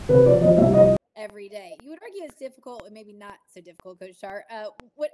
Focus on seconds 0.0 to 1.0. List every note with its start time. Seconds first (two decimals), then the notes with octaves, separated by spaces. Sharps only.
0.09 C3 B4
0.26 F3 D5
0.41 F2 D#5
0.57 C2 E5
0.73 F3 D#5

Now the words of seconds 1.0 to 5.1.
every day? You would argue it's difficult, and maybe not so difficult, Coach Tarr. Uh, what?